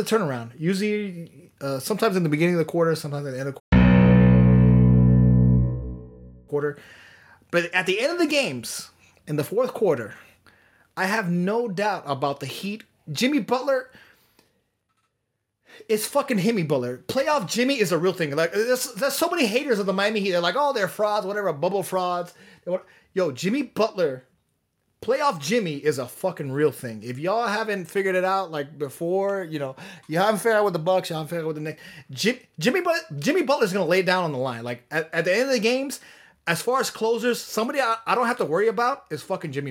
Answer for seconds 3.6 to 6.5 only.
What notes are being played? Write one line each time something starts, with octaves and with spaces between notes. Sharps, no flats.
B1 A2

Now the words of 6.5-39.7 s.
quarter. But at the end of the games, in the fourth quarter, I have no doubt about the Heat Jimmy Butler is fucking Jimmy Butler. Playoff Jimmy is a real thing. Like there's, there's so many haters of the Miami Heat. They're like, oh, they're frauds, whatever, bubble frauds. Yo, Jimmy Butler, playoff Jimmy is a fucking real thing. If y'all haven't figured it out like before, you know, you haven't figured out with the Bucks, you haven't figured out with the Knicks. Jim, Jimmy, but Jimmy Butler's gonna lay down on the line. Like at, at the end of the games, as far as closers, somebody I, I don't have to worry about is fucking Jimmy